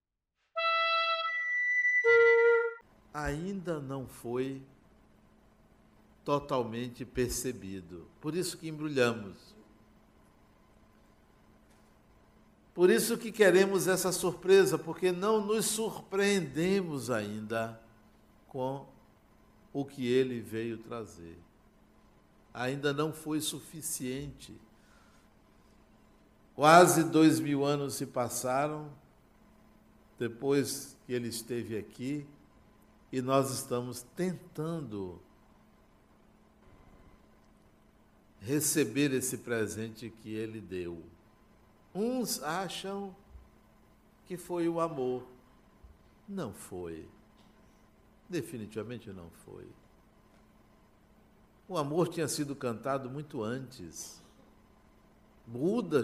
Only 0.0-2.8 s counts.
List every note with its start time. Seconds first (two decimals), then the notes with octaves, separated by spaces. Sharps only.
0.56 E5
1.26 B6
2.04 A#4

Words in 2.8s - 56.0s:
ainda não foi totalmente percebido. Por isso que embrulhamos. Por isso que queremos essa surpresa, porque não nos surpreendemos ainda com o que ele veio trazer. Ainda não foi suficiente. Quase dois mil anos se passaram depois que ele esteve aqui e nós estamos tentando receber esse presente que ele deu. Uns acham que foi o amor. Não foi. Definitivamente não foi. O amor tinha sido cantado muito antes. Buda